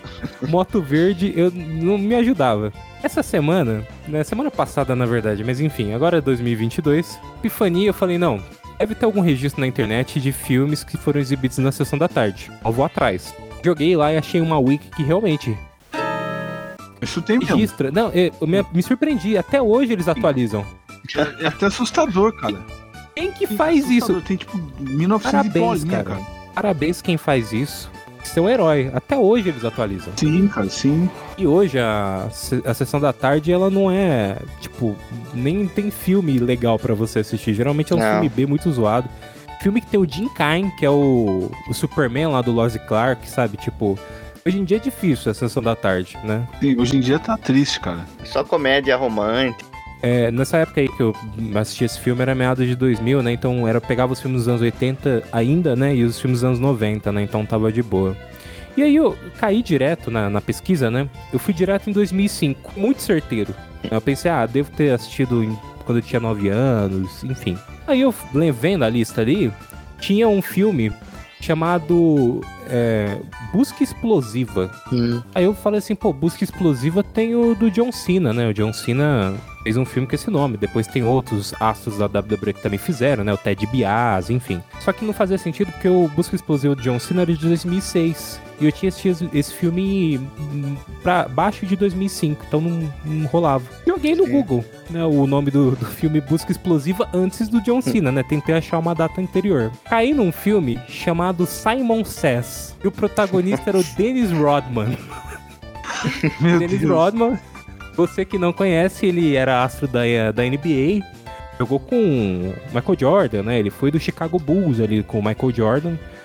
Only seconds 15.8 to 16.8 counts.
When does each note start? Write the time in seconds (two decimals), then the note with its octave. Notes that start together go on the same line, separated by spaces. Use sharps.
15.94 B2 E3 G3 D#4 E4 A4 C#5 D#5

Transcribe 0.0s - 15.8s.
Moto Verde, eu não me ajudava. Essa semana, né, semana passada na verdade, mas enfim, agora é 2022, Epifania, eu falei, não, deve ter algum registro na internet de filmes que foram exibidos na sessão da tarde. Eu vou atrás. Joguei lá e achei uma wiki que realmente